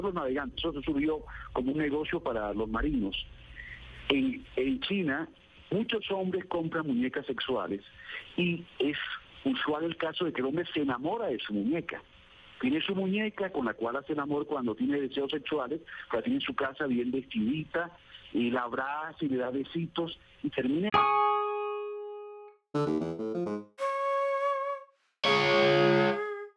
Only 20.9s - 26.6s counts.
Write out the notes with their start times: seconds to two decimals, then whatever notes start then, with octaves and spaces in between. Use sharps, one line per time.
20.94 G#4 G#5 C#6 D#6
22.74 D3
22.86 D#2
23.00 E2
23.18 A2
23.34 F3
23.46 G#2
23.79 C#5
25.25 F4 G#4 C#5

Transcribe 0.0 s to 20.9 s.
los navegantes, eso se subió como un negocio para los marinos. En, en China, muchos hombres compran muñecas sexuales y es usual el caso de que el hombre se enamora de su muñeca. Tiene su muñeca con la cual hace el amor cuando tiene deseos sexuales, la tiene en su casa bien vestidita, y la abraza y le da besitos y termina